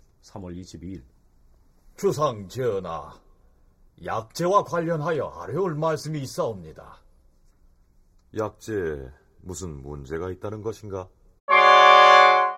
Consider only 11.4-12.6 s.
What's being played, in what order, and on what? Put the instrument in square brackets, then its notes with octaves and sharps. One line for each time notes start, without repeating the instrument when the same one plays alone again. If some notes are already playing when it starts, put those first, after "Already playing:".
[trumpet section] G#3 F#4 C#5 D5 C6 D6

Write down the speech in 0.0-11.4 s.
3월 22일 주상 전하, 약재와 관련하여 아뢰올 말씀이 있사옵니다. 약재 무슨 문제가 있다는 것인가?